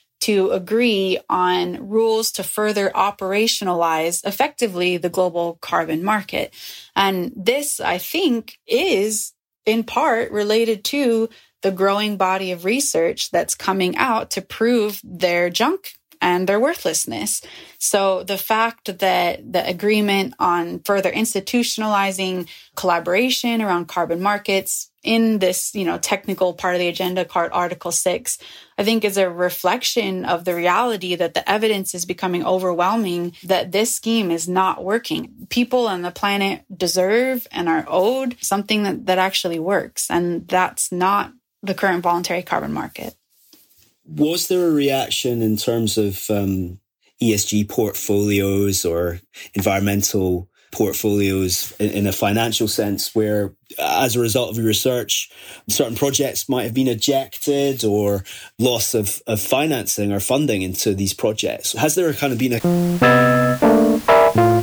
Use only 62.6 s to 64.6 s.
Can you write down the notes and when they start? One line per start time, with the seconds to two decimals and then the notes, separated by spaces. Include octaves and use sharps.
62.64 F3
63.02 C3 B3 D#5 E6 G#6 A6
63.62 A3 A#3 D4
64.08 A#4 D5 E5 G#5 B5
64.35 A2 F4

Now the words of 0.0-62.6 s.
to agree on rules to further operationalize effectively the global carbon market. And this, I think, is in part related to the growing body of research that's coming out to prove their junk and their worthlessness. So the fact that the agreement on further institutionalizing collaboration around carbon markets in this, you know, technical part of the agenda called Article 6, I think is a reflection of the reality that the evidence is becoming overwhelming that this scheme is not working. People on the planet deserve and are owed something that, that actually works. And that's not the current voluntary carbon market. Was there a reaction in terms of um, ESG portfolios or environmental portfolios in, in, a financial sense where as a result of your research certain projects might have been ejected or loss of, of financing or funding into these projects has there kind of been a